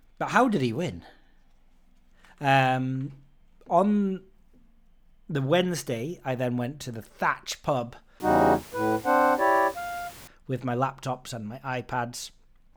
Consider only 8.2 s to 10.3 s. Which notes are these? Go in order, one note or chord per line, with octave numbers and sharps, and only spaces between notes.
E2 C#3 G3 D#4 F#4
A2 B4
C4 D4 C5 F#5
E4 G4 C#5 D5
F5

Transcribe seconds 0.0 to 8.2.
But how did he win? Um, on the Wednesday, I then went to the Thatch pub